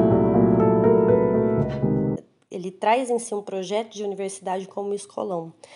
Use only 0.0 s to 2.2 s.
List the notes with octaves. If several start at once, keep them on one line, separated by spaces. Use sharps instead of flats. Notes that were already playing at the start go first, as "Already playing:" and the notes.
Already playing: C2 A#2 F#3 A3 E4
C2
A#2 F#3 A3
C2 A4
A#2 F#3 A3 A#4
C2 B4
A#2 F#3 A3
C#2
C3 D#3 G#3